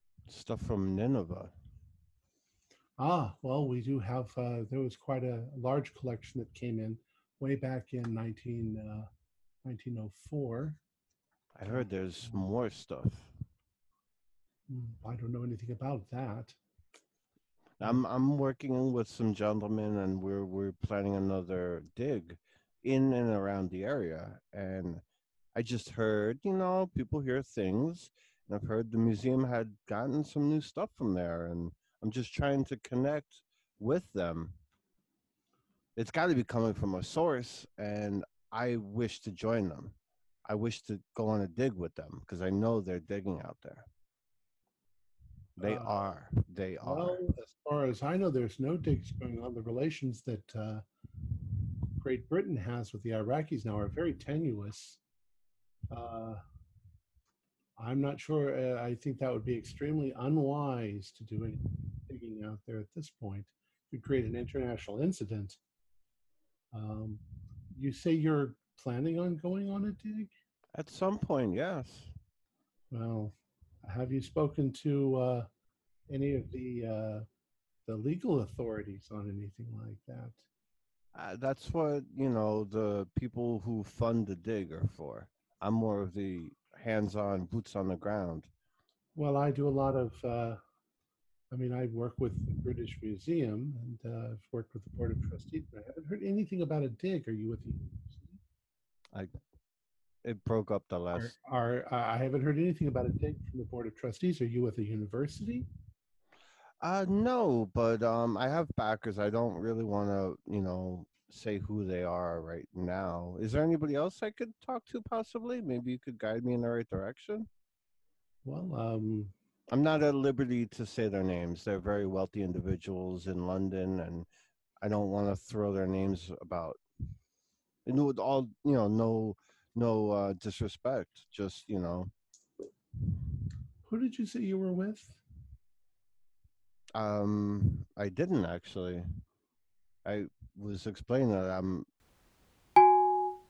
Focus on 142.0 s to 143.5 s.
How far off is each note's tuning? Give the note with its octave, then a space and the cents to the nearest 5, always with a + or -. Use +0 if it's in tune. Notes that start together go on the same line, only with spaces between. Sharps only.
F#4 +0 G#5 +0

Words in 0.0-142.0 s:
Stuff from Nineveh. ah, well, we do have. Uh, there was quite a large collection that came in way back in 19, uh, 1904. I heard there's more stuff. Hmm, I don't know anything about that. I'm I'm working with some gentlemen, and we're we're planning another dig in and around the area. And I just heard, you know, people hear things, and I've heard the museum had gotten some new stuff from there, and I'm just trying to connect with them. It's got to be coming from a source, and I wish to join them. I wish to go on a dig with them because I know they're digging out there. They Uh, are. They are. Well, as far as I know, there's no digs going on. The relations that uh, Great Britain has with the Iraqis now are very tenuous. Uh, I'm not sure. Uh, I think that would be extremely unwise to do any digging out there at this point. It could create an international incident. Um, you say you're planning on going on a dig? At some point, yes. Well, have you spoken to uh, any of the uh, the legal authorities on anything like that? Uh, that's what you know the people who fund the dig are for. I'm more of the hands-on, boots on the ground. Well, I do a lot of. Uh, I mean, I work with the British Museum, and uh, I've worked with the Board of Trustees, but I haven't heard anything about a dig. Are you with the university? It broke up the last. are uh, I haven't heard anything about a dig from the Board of Trustees. Are you with the university? Uh, no, but um, I have backers. I don't really want to, you know, say who they are right now. Is there anybody else I could talk to? Possibly, maybe you could guide me in the right direction. Well, um, I'm not at liberty to say their names. They're very wealthy individuals in London, and I don't want to throw their names about. And with all you know, no, no uh, disrespect. Just you know, who did you say you were with? um, I didn't actually. I was explaining that I'm